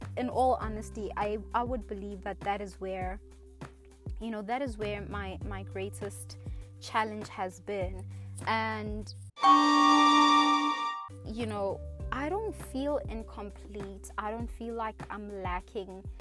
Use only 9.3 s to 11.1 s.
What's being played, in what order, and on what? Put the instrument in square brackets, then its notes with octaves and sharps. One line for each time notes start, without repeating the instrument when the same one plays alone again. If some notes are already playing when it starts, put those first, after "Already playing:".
[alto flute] D4 [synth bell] G5 C#6 [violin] A#5 D6